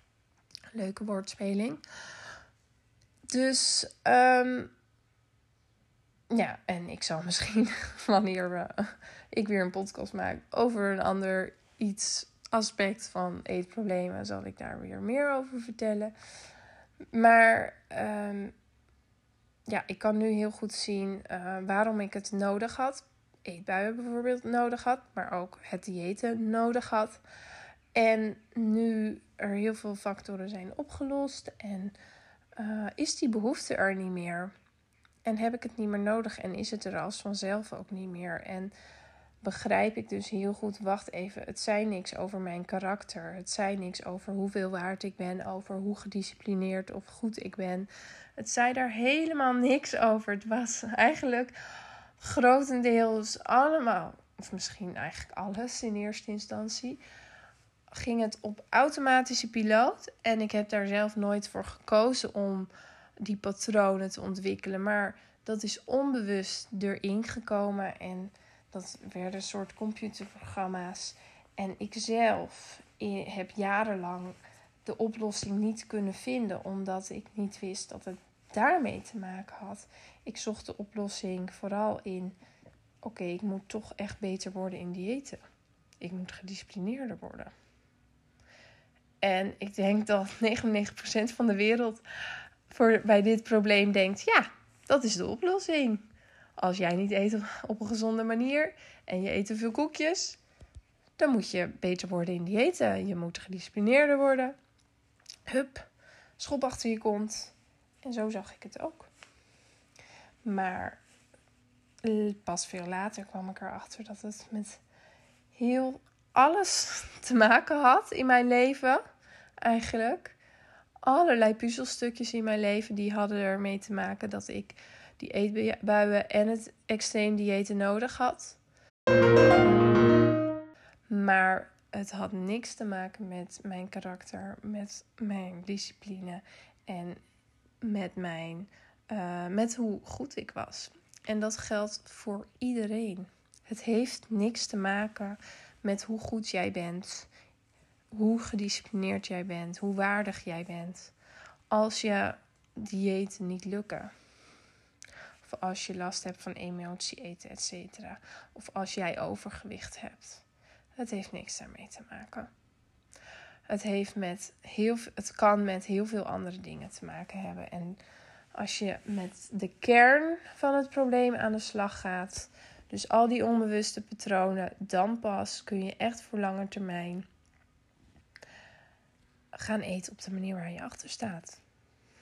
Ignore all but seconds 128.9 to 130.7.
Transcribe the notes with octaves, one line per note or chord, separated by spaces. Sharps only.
A#2 C5
A#2 A#4
D#4 C5
A#2 F5
G#3
A#2
A#2
D#4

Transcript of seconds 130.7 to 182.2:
Maar het had niks te maken met mijn karakter, met mijn discipline en met, mijn, uh, met hoe goed ik was. En dat geldt voor iedereen. Het heeft niks te maken met hoe goed jij bent, hoe gedisciplineerd jij bent, hoe waardig jij bent. Als je diëten niet lukken. Of als je last hebt van emotie eten, et cetera. Of als jij overgewicht hebt. Het heeft niks daarmee te maken. Het, heeft met heel, het kan met heel veel andere dingen te maken hebben. En als je met de kern van het probleem aan de slag gaat, dus al die onbewuste patronen, dan pas kun je echt voor lange termijn gaan eten op de manier waar je achter staat.